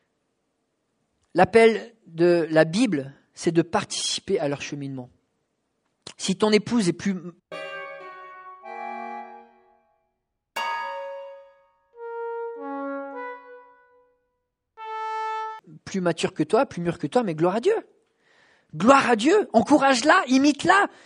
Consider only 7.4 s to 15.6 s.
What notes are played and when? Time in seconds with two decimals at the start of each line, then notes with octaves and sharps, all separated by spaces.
7.52 G4 C#5 D#5
8.00 F#4
8.64 A#3 F#4 E5 G5 G#5
10.56 C#5 A#5 B5 D#6
11.95 A#4
12.58 C#4
13.14 B4
14.80 A4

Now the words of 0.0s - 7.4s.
L'appel de la Bible, c'est de participer à leur cheminement. Si ton épouse est plus,